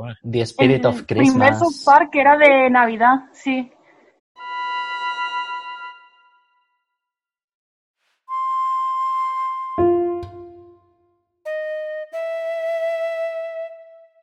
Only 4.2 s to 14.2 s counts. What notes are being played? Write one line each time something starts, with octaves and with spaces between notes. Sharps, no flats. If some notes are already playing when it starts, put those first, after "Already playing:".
B5 F6
C6
F4
D#5
E5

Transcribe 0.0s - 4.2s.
vale. The Spirit el of primer Christmas. South Park era de Navidad, sí.